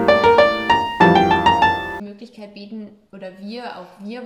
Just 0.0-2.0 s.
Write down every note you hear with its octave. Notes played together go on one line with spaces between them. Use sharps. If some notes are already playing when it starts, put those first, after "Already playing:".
Already playing: A2 G3 A#3
D5
A#4
D5
A#5
F2 E3 G3 A5
G5
A5
A#5
A5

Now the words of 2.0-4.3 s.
Möglichkeit bieten oder wir, auch wir